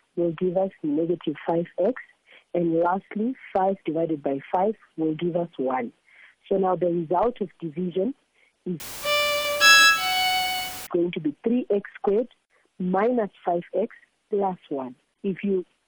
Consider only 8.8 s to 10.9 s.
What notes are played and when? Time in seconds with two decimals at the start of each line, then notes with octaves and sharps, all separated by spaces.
9.05 D5
9.61 E6 G#6
9.98 F#5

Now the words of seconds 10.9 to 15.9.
going to be 3x squared minus 5x plus 1. If you